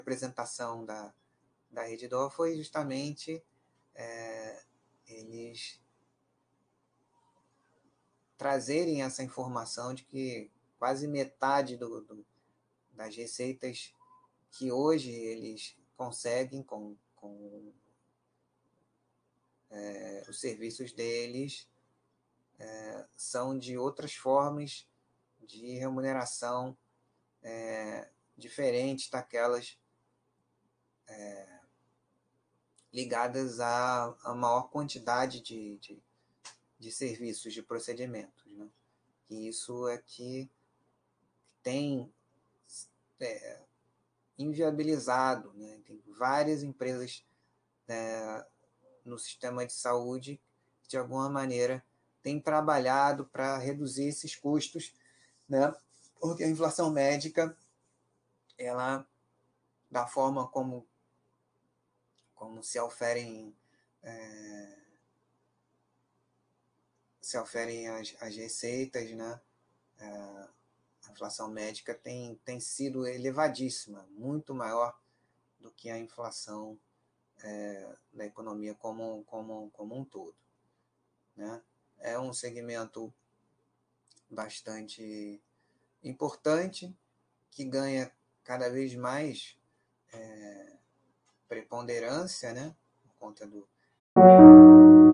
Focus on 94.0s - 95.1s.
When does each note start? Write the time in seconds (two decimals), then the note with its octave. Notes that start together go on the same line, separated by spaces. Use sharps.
94.16 F#3 A#3 F#4
94.38 D#4